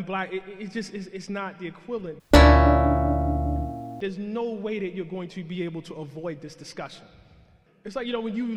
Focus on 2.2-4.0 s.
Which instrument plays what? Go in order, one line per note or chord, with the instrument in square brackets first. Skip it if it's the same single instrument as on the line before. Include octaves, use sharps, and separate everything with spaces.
[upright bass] D2 [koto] A#2 C#4 E4 [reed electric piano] D4